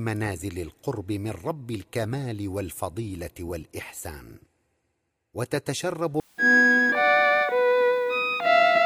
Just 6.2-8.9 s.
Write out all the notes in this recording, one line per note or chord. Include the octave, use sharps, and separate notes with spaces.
B3 G#6
D5 F#5
B4
D#6
E5 F5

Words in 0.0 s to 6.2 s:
منازل القرب من رب الكمال والفضيلة والإحسان. وتتشرب